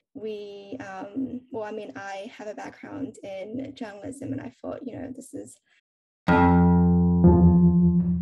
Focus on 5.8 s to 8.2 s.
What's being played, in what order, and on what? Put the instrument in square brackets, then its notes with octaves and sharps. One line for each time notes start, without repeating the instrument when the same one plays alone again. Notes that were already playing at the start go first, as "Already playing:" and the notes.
[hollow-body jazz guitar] F2
[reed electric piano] E2 F3